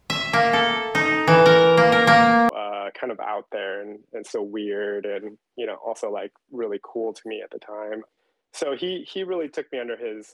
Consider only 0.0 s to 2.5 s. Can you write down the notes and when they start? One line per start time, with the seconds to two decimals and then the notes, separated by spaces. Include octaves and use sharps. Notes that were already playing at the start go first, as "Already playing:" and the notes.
0.10 E5
0.33 A#3
0.53 A4
0.95 D#4
1.27 E3
1.46 A#4
1.77 A#3
1.92 A#4
2.07 A#3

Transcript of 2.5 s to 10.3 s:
uh, kind of out there and, and so weird and you know also like really cool to me at the time. So he he really took me under his